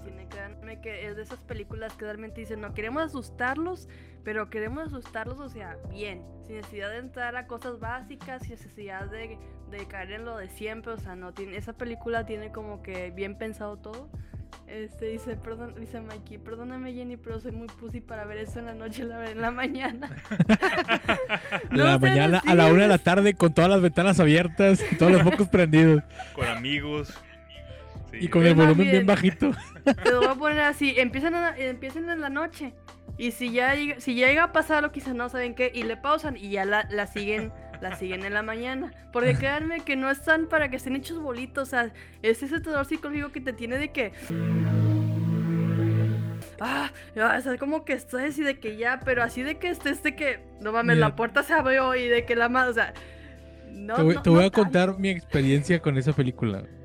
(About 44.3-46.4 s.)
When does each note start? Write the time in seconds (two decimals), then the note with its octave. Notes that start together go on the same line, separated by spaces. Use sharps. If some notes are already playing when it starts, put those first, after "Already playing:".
Already playing: A2 E3
44.51 D#4
45.09 A2 E3
45.67 G#3
45.96 G#3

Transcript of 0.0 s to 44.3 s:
Tiene. Créanme que es de esas películas que realmente dicen, no queremos asustarlos, pero queremos asustarlos, o sea, bien, sin necesidad de entrar a cosas básicas, sin necesidad de, de caer en lo de siempre, o sea, no tiene, esa película tiene como que bien pensado todo. Este dice, perdón, dice Mikey, perdóname Jenny, pero soy muy pussy para ver eso en la noche, la en la mañana. la mañana a la una de la tarde con todas las ventanas abiertas y todos los focos prendidos. Con amigos. Y con el volumen bien, bajito. Te lo voy a poner así, empiezan, empiezan en la noche. Y si ya, si llega a pasar lo quizás no saben qué, y le pausan y ya la, la siguen la siguen en la mañana. Porque créanme que no están para que estén hechos bolitos. O sea, es ese terror psicológico que te tiene de que,